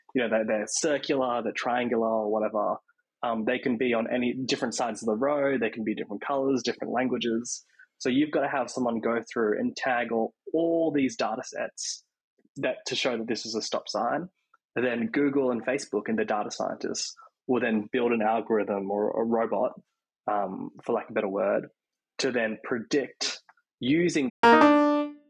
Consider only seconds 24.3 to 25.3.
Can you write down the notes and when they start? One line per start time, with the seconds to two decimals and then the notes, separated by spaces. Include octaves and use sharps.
24.43 A#3
24.52 D#4
24.61 D4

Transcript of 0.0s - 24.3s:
You know, they're, they're circular, they're triangular, or whatever. Um, they can be on any different sides of the road. They can be different colors, different languages. So you've got to have someone go through and tag all, all these data sets that to show that this is a stop sign. And then Google and Facebook and the data scientists will then build an algorithm or a robot um, for lack of a better word, to then predict using